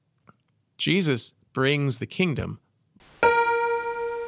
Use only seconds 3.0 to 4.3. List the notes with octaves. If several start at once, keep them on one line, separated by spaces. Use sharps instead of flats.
A#4